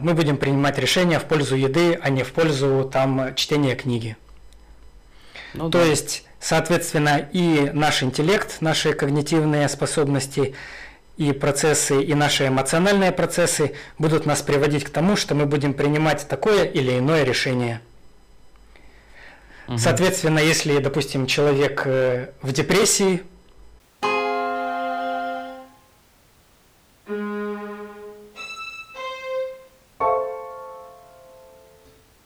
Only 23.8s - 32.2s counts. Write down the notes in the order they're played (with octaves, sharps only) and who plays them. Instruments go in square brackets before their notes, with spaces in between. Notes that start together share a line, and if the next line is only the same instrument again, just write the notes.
[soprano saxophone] C4 [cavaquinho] G#4 [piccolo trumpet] F5 [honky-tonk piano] G#5 C6
[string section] G#3
E6
C5
[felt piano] A4 C5 E5 F5 A5 C#6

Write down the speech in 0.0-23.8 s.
Мы будем принимать решения в пользу еды, а не в пользу там чтения книги. Ну, То да. есть, соответственно, и наш интеллект, наши когнитивные способности и процессы, и наши эмоциональные процессы будут нас приводить к тому, что мы будем принимать такое или иное решение. Угу. Соответственно, если, допустим, человек э, в депрессии,